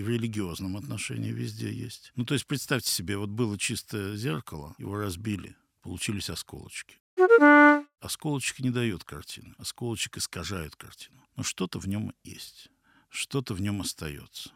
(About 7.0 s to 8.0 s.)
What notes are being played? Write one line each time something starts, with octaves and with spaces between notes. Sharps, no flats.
F#4
A#4
D4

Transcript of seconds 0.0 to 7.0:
в религиозном отношении везде есть. Ну, то есть представьте себе, вот было чистое зеркало, его разбили, получились осколочки.